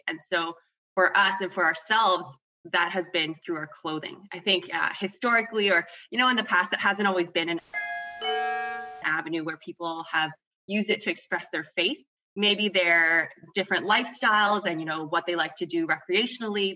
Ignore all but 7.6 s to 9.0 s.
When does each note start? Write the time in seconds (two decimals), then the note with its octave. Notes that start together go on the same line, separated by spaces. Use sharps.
7.74 F5 G#5
8.22 A#3 A4 F#5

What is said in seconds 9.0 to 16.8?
avenue where people have used it to express their faith. Maybe their different lifestyles and you know what they like to do recreationally.